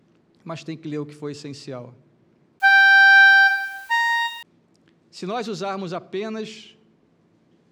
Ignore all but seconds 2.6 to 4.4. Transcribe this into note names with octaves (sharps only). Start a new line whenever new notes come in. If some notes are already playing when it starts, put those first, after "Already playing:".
G5
A#5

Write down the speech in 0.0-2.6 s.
mas tem que ler o que foi essencial.